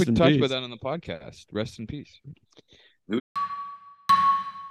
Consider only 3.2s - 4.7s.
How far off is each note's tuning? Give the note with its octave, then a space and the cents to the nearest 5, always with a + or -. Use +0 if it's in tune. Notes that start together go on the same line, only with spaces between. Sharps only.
C#6 +35
C#6 -5